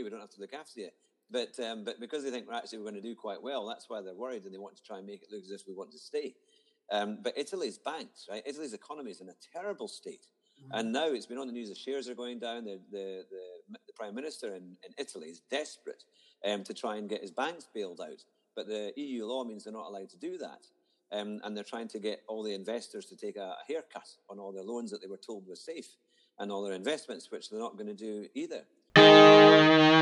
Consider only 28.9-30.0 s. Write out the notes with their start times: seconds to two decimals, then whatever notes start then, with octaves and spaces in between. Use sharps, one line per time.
28.97 D#3 G#3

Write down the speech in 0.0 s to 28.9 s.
We don't have to look after you. But um, but because they think we're actually going to do quite well, that's why they're worried and they want to try and make it look as if we want to stay. Um, but Italy's banks, right? Italy's economy is in a terrible state. Mm-hmm. And now it's been on the news, the shares are going down. The, the, the, the Prime Minister in, in, Italy is desperate um, to try and get his banks bailed out. But the EU law means they're not allowed to do that. Um, and they're trying to get all the investors to take a, a haircut on all their loans that they were told were safe and all their investments, which they're not going to do either.